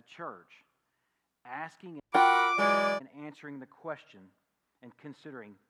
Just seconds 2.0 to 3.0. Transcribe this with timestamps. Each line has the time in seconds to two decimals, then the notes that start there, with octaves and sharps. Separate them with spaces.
2.15 F4 F#4 A#4 F#5 G5 B5 D6
2.58 E3 F#3 G#3 D5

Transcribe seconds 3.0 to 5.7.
and answering the question and considering